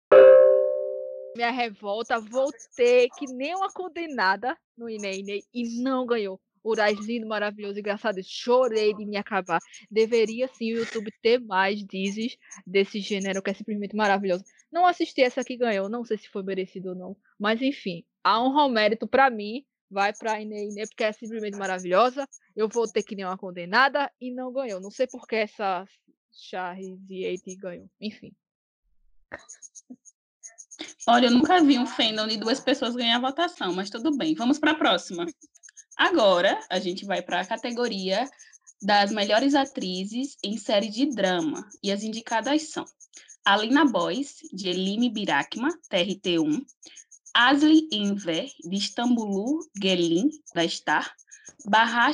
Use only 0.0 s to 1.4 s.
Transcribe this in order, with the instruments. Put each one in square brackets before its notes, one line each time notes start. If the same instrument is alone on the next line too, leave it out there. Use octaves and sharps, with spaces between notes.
[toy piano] G4 A#4 C5 D5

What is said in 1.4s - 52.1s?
minha revolta, voltei que nem uma condenada no Inei e não ganhou. Urais lindo, maravilhoso, engraçado. Chorei de me acabar. Deveria sim o YouTube ter mais dizes desse gênero que é simplesmente maravilhoso. Não assisti essa que ganhou, não sei se foi merecido ou não. Mas enfim, há um mérito para mim. Vai pra Ine Ine porque é simplesmente maravilhosa. Eu vou ter que nem uma condenada e não ganhou. Não sei por que essa Charriziate ganhou. Enfim. Olha, eu nunca vi um fandom de duas pessoas ganhar a votação, mas tudo bem. Vamos para a próxima. Agora, a gente vai para a categoria das melhores atrizes em série de drama. E as indicadas são Alina Boys, de Eline Birakma, TRT1, Asli Enver, de Istambulu Gelin, da Star, Bahar